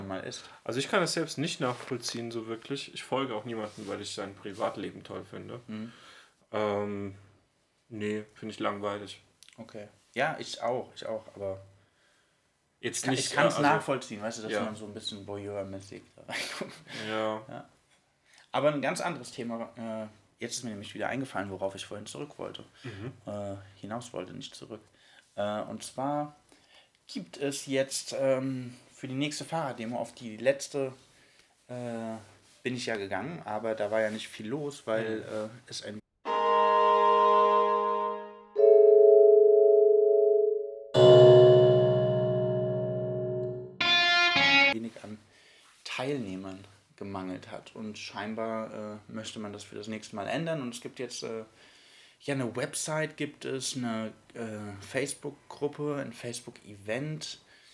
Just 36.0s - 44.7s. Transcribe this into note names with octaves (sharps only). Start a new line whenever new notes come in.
G#3 A#4
G#4 A4 C#5 E5
B1 F#2 C#3 G#3 B4
F4
C#4